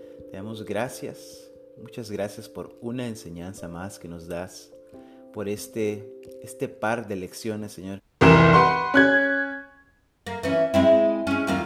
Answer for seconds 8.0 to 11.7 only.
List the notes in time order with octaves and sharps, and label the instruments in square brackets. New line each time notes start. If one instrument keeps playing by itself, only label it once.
[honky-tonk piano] F1 C2 E3 A#4 E7
B4 F#5 C6 C#6
C#4 F#6 G#6
[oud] A#3
E3 C#4
G#3 C4 E4
G#3 C#4
D#2 A#3 F4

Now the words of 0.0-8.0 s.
te damos gracias Muchas gracias por una enseñanza más que nos das, por este, este par de lecciones, Señor,